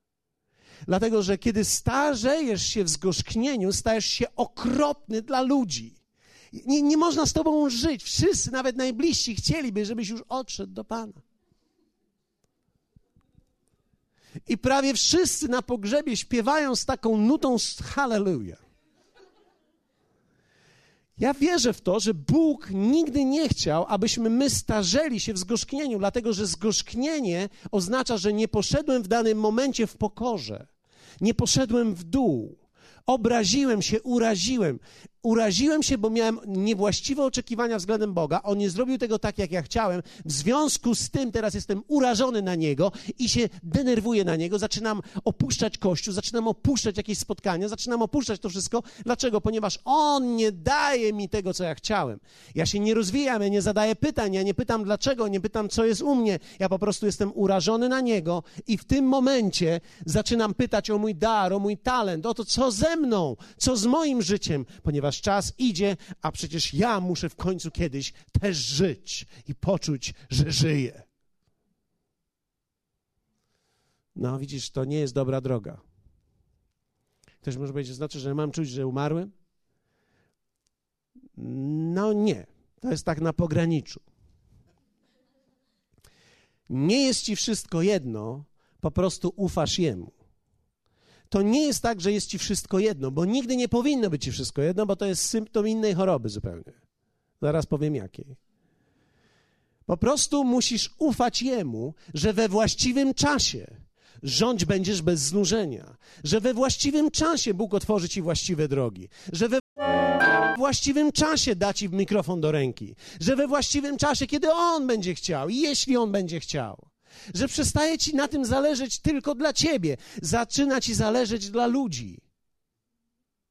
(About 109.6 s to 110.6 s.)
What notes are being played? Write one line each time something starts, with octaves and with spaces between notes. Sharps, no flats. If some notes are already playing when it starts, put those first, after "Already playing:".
F2 C#4 D5
D#3 A3 E4 G5